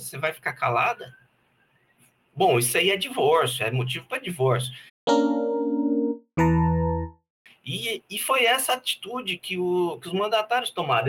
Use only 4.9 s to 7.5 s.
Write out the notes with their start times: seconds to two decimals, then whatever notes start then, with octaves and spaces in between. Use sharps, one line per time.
5.07 A#3 C#4 D4 A#4
6.37 E2 E3 B4 A5 A#5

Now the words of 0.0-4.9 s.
Você vai ficar calada? Bom, isso aí é divórcio, é motivo para divórcio.